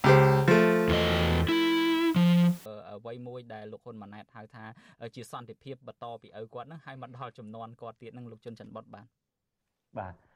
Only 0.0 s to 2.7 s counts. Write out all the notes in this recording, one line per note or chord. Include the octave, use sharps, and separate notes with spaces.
C#2 G4 C5
F3 A3
E2 D#5
E4
F3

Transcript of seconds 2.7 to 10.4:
អ្វីមួយដែលលោកហ៊ុនម៉ាណែតហៅថាជាសន្តិភាពបន្តពីឪគាត់នឹងហើយមកដល់ចំនួនគាត់ទៀតនឹងលោកជុនច័ន្ទបុតបាទបាទ